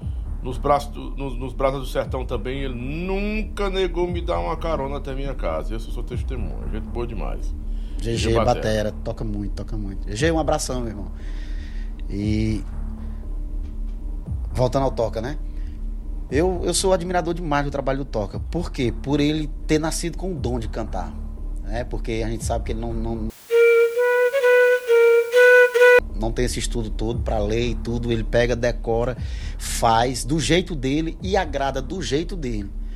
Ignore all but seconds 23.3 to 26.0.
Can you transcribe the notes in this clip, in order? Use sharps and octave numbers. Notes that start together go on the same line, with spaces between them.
A#4
B4
C#5
B4
A#4
B4
A#4
B4